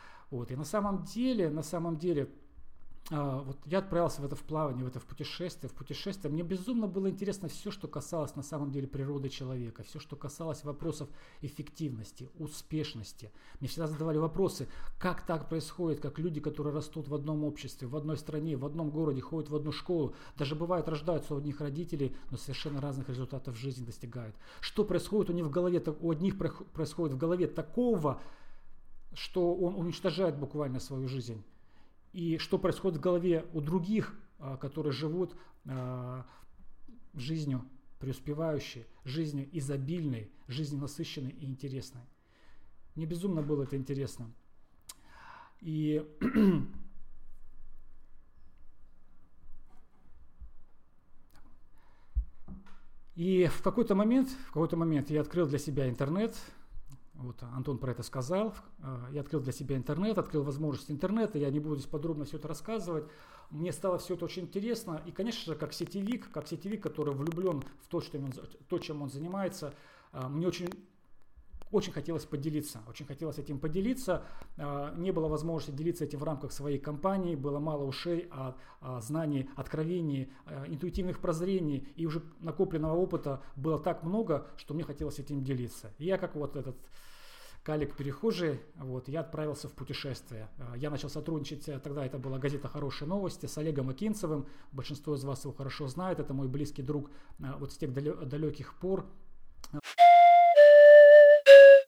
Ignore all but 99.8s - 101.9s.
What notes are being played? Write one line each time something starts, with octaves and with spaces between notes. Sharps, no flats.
F5
D5
C#5